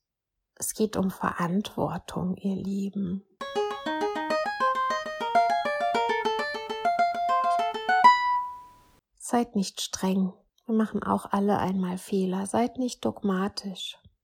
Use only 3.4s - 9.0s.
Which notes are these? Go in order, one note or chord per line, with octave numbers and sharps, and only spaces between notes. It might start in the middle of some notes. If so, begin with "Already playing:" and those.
C#5
G#4
C#5
D#4
G#4
D#4
D#5
G#5
C5
C5
D#5
D#5
A#4
F5
G#5
D5
F5
A#4
A4
A4
D5
A4
A4
F5
F5
F5
C5
F5
A4
A4
F#5
B5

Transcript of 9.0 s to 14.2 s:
Seid nicht streng. Wir machen auch alle einmal Fehler. Seid nicht dogmatisch.